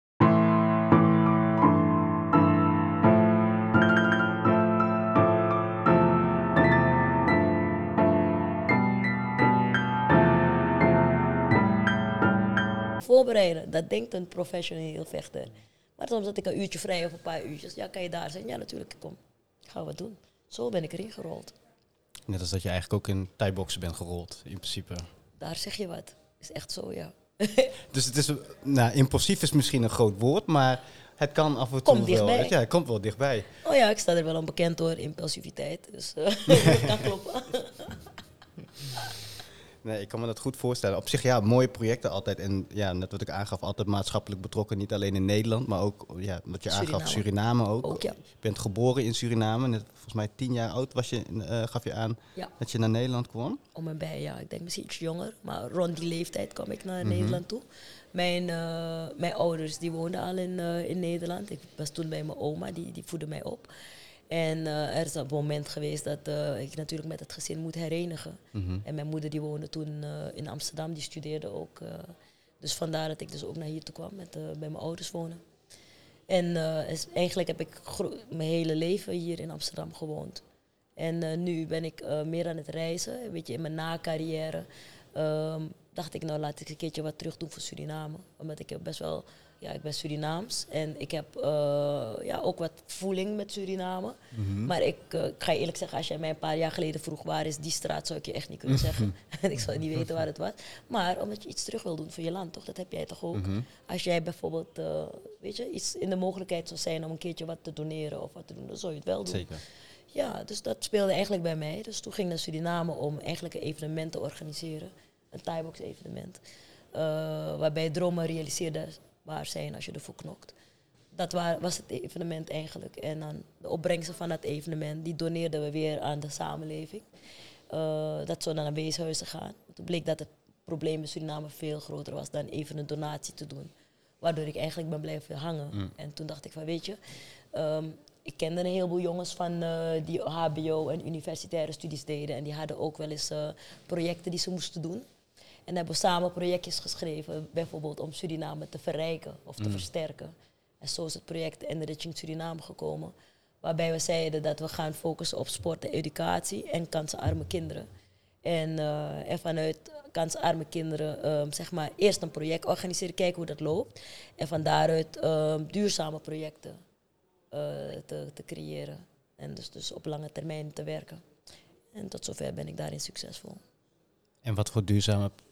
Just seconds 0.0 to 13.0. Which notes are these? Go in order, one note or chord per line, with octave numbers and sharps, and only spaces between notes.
A2 E3 A3 C6
A2 E3 A3 D6
D6
B5
G2 E3 A3 C6
G2 E3 A3 E6
A2 F3 A3
A2 F3 A3 F6
G6
F6
G6
F6
G6
F6
A2 F3 A3 E6
E6
A2 F3 A3 D6
D6
E2 C3 F3 A3 E6
E2 C3 F3 A3 A6
B6
A6
G2 F3 A3 B6
G2 F3 A3
B2 G3 C7
B6
B2 G3 B6
G6
E2 C3 F3 A3 A6
E2 C3 F3 A3 C7
A2 G3 B6
G6
A2 G3 F6
G6